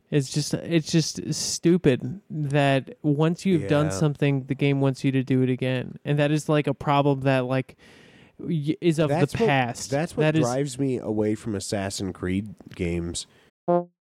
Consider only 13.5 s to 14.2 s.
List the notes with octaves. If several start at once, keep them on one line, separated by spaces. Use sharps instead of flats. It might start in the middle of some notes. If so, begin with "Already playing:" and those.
F3